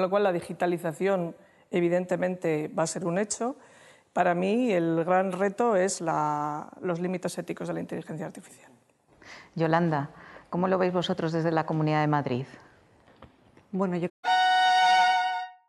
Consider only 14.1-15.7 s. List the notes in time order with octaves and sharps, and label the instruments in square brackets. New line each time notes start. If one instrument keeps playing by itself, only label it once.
[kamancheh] F#5 A#5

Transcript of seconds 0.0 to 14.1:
lo cual la digitalización evidentemente va a ser un hecho. Para mí el gran reto es los límites éticos de la inteligencia artificial. Yolanda, ¿cómo lo veis vosotros desde la Comunidad de Madrid? Bueno, yo